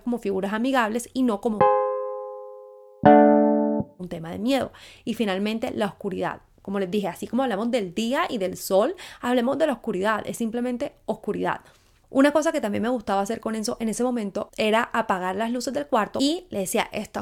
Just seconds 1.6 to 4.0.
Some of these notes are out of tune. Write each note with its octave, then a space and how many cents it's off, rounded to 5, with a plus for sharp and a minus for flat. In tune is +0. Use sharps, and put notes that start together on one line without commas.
G#4 +0 C5 -20 G#5 +0
A3 -15 D4 +0 F#5 -15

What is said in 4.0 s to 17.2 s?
un tema de miedo. Y finalmente, la oscuridad. Como les dije, así como hablamos del día y del sol, hablemos de la oscuridad. Es simplemente oscuridad. Una cosa que también me gustaba hacer con Enzo en ese momento era apagar las luces del cuarto y le decía, está